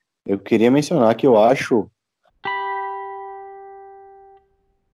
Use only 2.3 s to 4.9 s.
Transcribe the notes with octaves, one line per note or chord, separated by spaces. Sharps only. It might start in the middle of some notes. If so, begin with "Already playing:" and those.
G4 B5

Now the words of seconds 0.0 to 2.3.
eu queria mencionar que eu acho